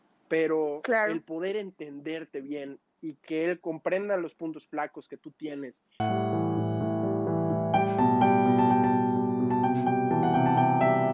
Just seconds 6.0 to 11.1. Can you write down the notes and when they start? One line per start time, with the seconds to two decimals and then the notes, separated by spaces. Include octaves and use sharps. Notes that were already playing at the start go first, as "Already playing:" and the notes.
Already playing: A2 F#5
6.09 G3
6.33 E3
6.57 A2
6.80 A2
7.03 G3
7.27 E3
7.50 A2
7.74 G3 G5
7.98 B2 A5
8.21 G3 G5
8.46 B2
8.59 A5
8.68 G3 G5
8.84 A5
8.93 B2
9.15 G3
9.40 B2
9.50 A5
9.63 C3 G5
9.86 G3 G5
10.11 E3 A5
10.23 F#5
10.34 C3 G5
10.46 A5
10.57 C3 G5
10.81 G3 E5